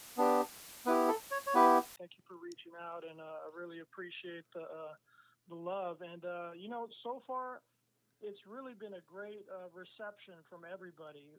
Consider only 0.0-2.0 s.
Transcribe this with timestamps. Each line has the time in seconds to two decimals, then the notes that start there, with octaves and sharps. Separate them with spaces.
0.17 B3 D4 G4
0.86 B3 E4 G4 B4
1.08 A4
1.31 C#5
1.47 C#5
1.54 B3 E4 G4 B4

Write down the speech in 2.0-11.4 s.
Thank you for reaching out, and uh, I really appreciate the uh, the love. And uh, you know, so far, it's really been a great uh, reception from everybody.